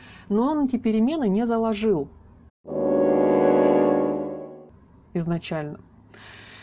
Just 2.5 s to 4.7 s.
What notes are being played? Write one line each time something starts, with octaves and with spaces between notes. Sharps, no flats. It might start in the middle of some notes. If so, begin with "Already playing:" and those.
D#2 G#3 B3 D4 F#4 C#5